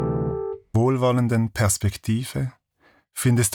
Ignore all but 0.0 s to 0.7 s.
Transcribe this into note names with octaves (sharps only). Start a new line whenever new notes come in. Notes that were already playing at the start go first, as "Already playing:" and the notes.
Already playing: D2 C3 E3 G4 A4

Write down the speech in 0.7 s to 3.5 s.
wohlwollenden Perspektive? Findest